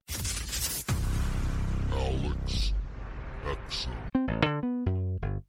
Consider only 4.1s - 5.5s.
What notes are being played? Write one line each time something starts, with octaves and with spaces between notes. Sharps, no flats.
C4
A1
D3
B3
F#2
G1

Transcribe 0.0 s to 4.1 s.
Alex Exum.